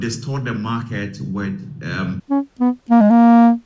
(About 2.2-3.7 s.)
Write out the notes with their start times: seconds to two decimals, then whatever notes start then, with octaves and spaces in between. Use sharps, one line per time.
2.30 C#4
2.60 B3
2.90 A#3
3.01 G#3
3.10 A#3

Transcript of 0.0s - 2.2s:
distort the market with um,